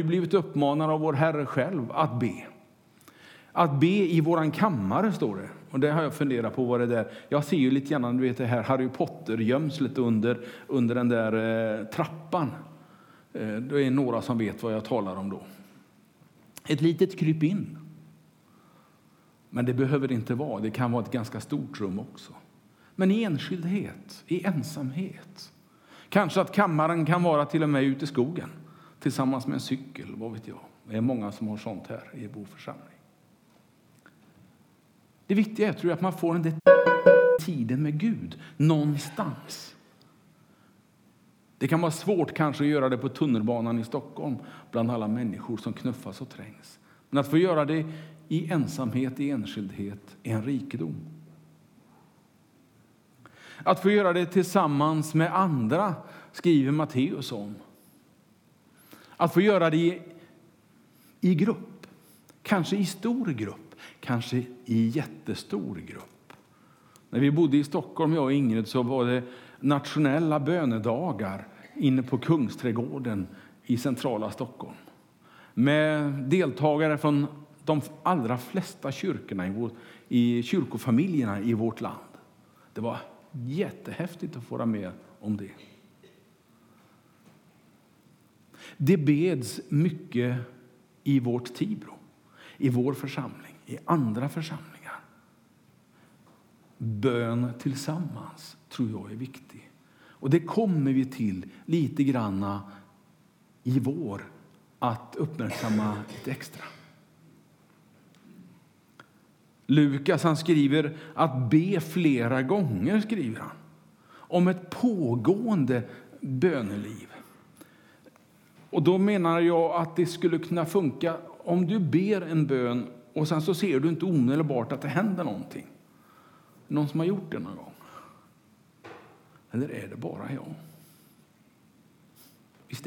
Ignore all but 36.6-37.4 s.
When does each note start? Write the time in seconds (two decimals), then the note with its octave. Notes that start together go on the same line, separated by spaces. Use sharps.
36.66 B4 C#5
36.86 B4
37.06 B4 C#5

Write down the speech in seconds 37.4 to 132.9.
tiden med Gud någonstans. Det kan vara svårt kanske att göra det på tunnelbanan i Stockholm bland alla människor som knuffas och trängs. Men att få göra det i ensamhet, i enskildhet, är en rikedom. Att få göra det tillsammans med andra skriver Matteus om. Att få göra det i, i grupp, kanske i stor grupp, kanske i jättestor grupp. När vi bodde i Stockholm, jag och Ingrid, så var det nationella bönedagar inne på Kungsträdgården i centrala Stockholm med deltagare från de allra flesta kyrkorna i, vår, i kyrkofamiljerna i vårt land. Det var jättehäftigt att få vara med om det. Det beds mycket i vårt Tibro, i vår församling, i andra församlingar. Bön tillsammans tror jag är viktig. Och det kommer vi till lite granna i vår, att uppmärksamma lite extra. Lukas han skriver att be flera gånger, skriver han, om ett pågående böneliv. Och då menar jag att det skulle kunna funka om du ber en bön och sen så ser du inte omedelbart att det händer någonting. Någon som har gjort det någon gång? Eller är det bara jag? Visst